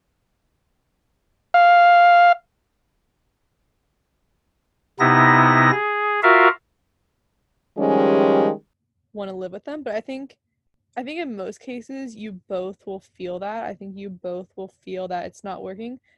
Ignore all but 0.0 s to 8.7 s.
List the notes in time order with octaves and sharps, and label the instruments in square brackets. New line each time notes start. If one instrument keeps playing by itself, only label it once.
[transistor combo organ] F5
[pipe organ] C3 B3 D#4 E4 A#6
G#4
F4 F#4 A#4 E5 F5
[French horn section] D#3 F3 G3 G#3 C#4 G4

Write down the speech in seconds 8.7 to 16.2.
want to live with them. But I think I think in most cases you both will feel that. I think you both will feel that it's not working.